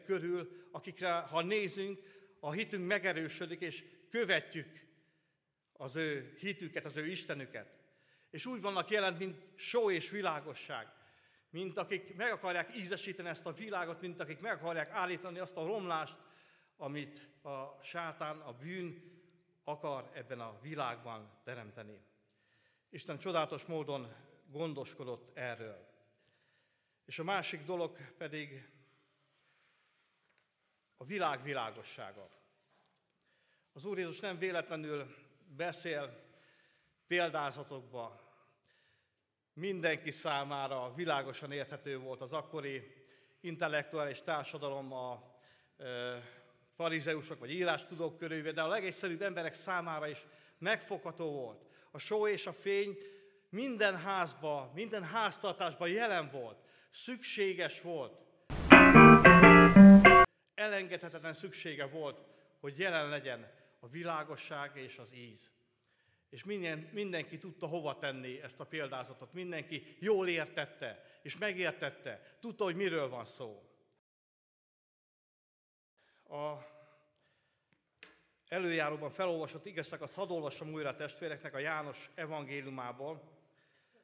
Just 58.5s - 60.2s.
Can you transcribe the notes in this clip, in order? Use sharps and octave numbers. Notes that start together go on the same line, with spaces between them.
F#3 C#4 D#4 F4 E5
D#3 A3 A#3 E4 G4
F3 F#4 C5 E5
F3 D4 G4 G#4 A#4 E5
G3
F#4 C5 F5